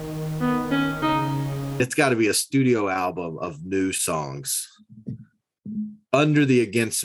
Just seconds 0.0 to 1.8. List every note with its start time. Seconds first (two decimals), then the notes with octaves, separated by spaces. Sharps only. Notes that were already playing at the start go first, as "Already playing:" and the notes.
Already playing: D#3
0.41 B3
0.71 C#4
1.02 C#3 D#4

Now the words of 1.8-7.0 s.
it's got to be a studio album of new songs under the Against